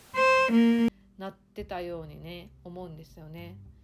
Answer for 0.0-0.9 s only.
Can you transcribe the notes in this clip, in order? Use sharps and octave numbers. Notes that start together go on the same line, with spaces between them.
C5
A#3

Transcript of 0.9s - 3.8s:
なってたようにね思うんですよね。